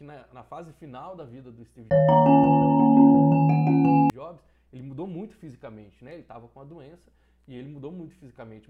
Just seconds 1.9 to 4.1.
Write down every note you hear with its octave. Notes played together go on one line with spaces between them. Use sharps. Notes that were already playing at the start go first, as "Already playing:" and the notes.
D#3 C#5
A#3 A#5
C#4 G#5
D#3 G#5
D#3
A#3
C#4
D#3
D#3 G#5
A#3 F#5
C#4 F#5
D#3 G#5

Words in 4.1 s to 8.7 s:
Jobs, ele mudou muito fisicamente, né? Ele estava com a doença e ele mudou muito fisicamente.